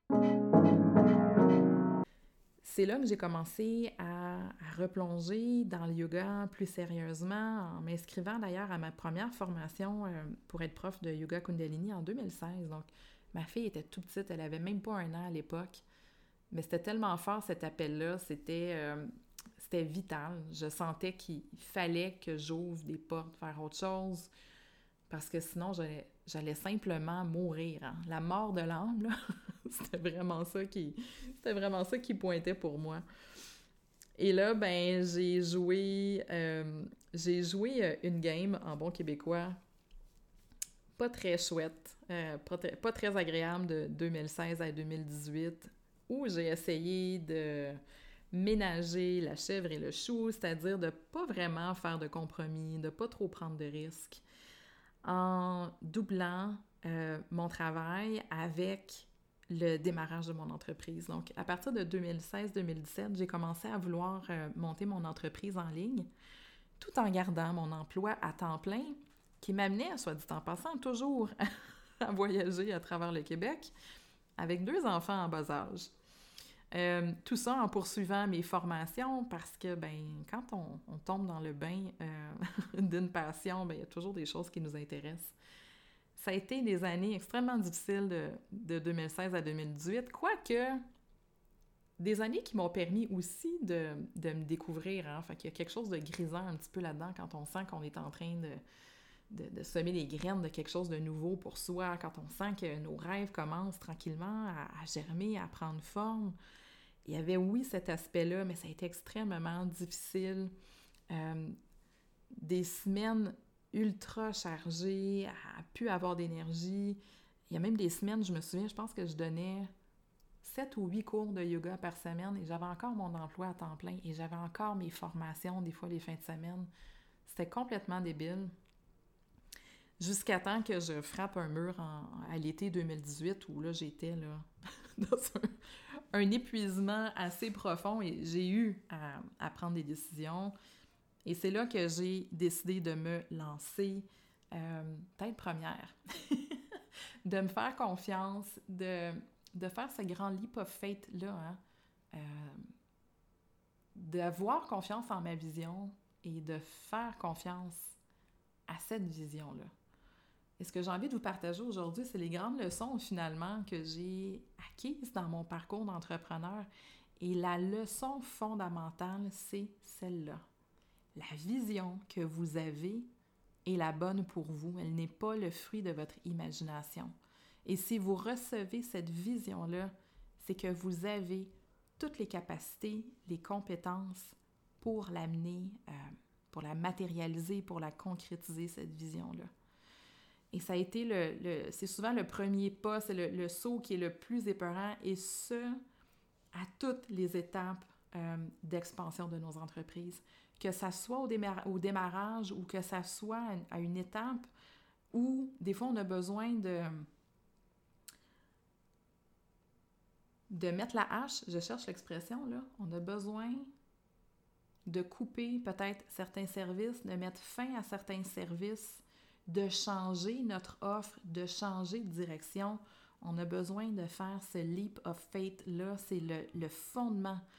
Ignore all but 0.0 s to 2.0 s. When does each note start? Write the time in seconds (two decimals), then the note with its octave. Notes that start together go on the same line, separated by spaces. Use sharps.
0.10 B2 G#3 C#4
0.53 A#1 G#2 E3 A3 C#4
0.95 B1 B2 G#3
1.37 C3 D#3 F#3